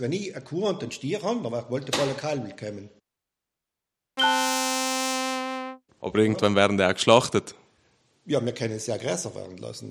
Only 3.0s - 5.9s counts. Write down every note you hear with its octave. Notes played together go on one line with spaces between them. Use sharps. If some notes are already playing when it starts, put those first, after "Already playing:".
C4 A5 F#6 G7